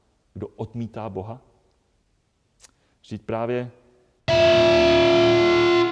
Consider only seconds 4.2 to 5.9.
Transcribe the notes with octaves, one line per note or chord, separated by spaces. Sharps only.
F4 E5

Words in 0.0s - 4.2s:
kdo odmítá Boha? Vždyť právě